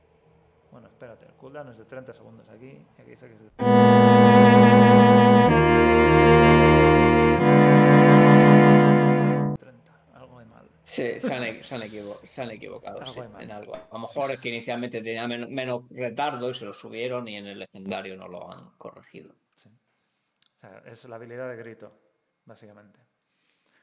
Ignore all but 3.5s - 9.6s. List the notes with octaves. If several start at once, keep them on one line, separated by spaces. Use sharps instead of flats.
A#2 G#3 B3
D#2 D#3 A#3 F4
D3 G#3 B3 F4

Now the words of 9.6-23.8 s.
30. Algo hay mal. Sí, se han, se han equivo- se han equivocado Algo sí, en algo. A lo mejor es que inicialmente tenía men- menos retardo y se lo subieron y en el legendario no lo han corregido. Sí. O sea, es la habilidad de grito, básicamente.